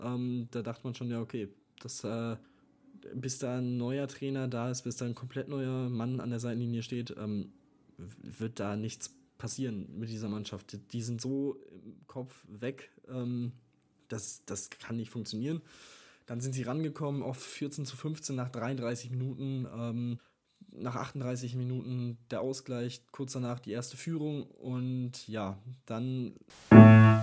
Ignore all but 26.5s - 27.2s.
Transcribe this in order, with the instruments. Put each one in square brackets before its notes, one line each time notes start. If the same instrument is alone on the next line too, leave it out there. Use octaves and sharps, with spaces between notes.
[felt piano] A2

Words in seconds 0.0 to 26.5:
Ähm, da dachte man schon, ja, okay, das, äh, bis da ein neuer Trainer da ist, bis da ein komplett neuer Mann an der Seitenlinie steht, ähm, wird da nichts passieren mit dieser Mannschaft. Die sind so im Kopf weg, ähm, das, das kann nicht funktionieren. Dann sind sie rangekommen auf 14 zu 15 nach 33 Minuten. Ähm, nach 38 Minuten der Ausgleich, kurz danach die erste Führung und ja, dann